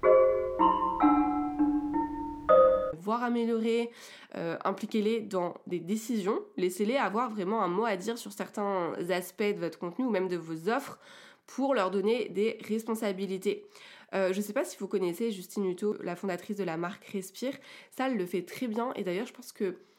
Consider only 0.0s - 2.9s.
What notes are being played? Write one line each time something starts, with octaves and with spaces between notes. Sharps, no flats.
F#4 G#4 C5 D#5
E4 B5 C6
D4 F#5 G#5 E6
D4
E4
B4 C5 D5 D#5 D#6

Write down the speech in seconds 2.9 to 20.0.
voir améliorer. Euh, impliquez-les dans des décisions. Laissez-les avoir vraiment un mot à dire sur certains aspects de votre contenu ou même de vos offres pour leur donner des responsabilités. Euh, je ne sais pas si vous connaissez Justine Hutto, la fondatrice de la marque Respire. Ça, elle le fait très bien. Et d'ailleurs, je pense que